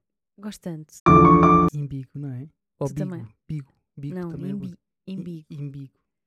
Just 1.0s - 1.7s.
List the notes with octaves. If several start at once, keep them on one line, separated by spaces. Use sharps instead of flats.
E2 D3 F3 D6
C#6
D6